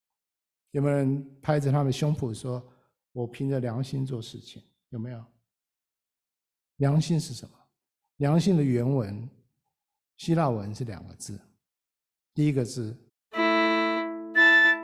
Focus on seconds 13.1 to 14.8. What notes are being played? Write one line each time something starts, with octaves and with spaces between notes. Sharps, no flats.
A3 E4
E4 A5 A6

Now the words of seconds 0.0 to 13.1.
有没有人拍着他的胸脯说：“我凭着良心做事情？”有没有？良心是什么？良心的原文希腊文是两个字，第一个字